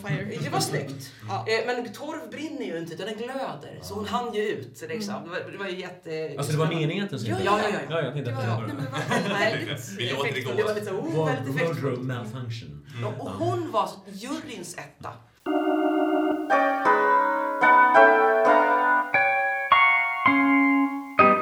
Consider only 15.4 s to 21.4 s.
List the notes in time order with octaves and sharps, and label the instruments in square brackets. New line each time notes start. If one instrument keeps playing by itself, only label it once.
[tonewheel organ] D4 D#4 F#4 F5
[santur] C#4 D5 D#5 G5
G#3 D#4 B4 E6
B3 D#4 F#5 A5
C#4 A4 E5 G5
B3 D4 F5 A#5
[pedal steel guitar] C#5 G5
F5 F#5 A#5 C#6
C#4 F5 C6
G3 B3 D#4 G4 D#5